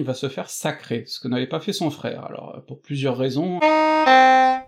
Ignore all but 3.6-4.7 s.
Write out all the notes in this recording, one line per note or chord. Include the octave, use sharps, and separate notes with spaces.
D#4
C4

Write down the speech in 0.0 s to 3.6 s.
va se faire sacrer, ce que n'avait pas fait son frère. Alors euh, pour plusieurs raisons,